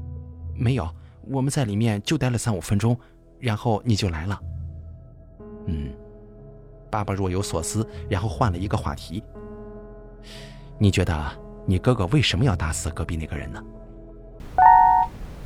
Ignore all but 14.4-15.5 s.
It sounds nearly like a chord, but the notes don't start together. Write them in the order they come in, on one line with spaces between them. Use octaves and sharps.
F#5 A5 A#5